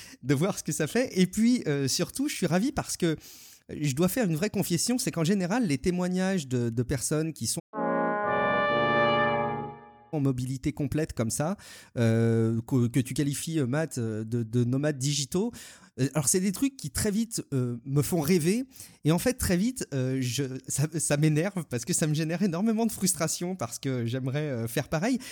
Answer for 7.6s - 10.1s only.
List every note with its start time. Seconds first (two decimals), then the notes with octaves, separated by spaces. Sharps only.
7.75 F3 G#3 A#3 C#4
8.24 C#2 F#2 B2 D5
8.68 D2 A#2 G#4